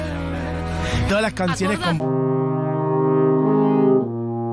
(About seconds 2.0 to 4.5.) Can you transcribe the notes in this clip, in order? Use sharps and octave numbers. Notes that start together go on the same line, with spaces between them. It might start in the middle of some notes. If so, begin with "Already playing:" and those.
Already playing: C3 D#3
G#3
A#2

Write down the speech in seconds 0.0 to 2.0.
todas las canciones Acordate.